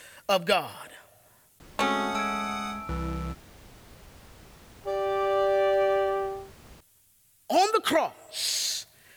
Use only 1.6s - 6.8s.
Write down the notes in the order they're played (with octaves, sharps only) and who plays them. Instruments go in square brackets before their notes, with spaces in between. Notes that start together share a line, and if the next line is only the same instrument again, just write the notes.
[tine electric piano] G#3 C4 F#4 [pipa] A3 C#4 [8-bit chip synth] F#5 D#6
[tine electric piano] G#3 G#6 [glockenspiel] A5 E6 D7
[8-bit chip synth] C2 [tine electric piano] E3
[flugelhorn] G4 [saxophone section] D5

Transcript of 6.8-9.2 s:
On the cross,